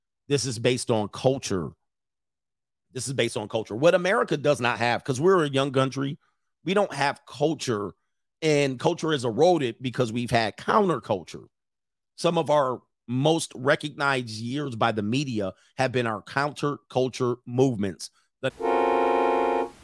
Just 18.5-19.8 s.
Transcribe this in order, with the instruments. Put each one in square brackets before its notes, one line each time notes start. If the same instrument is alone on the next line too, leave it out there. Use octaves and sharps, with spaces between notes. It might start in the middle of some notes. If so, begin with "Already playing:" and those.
[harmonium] C4 C#4 F4 F#4 A4 A#4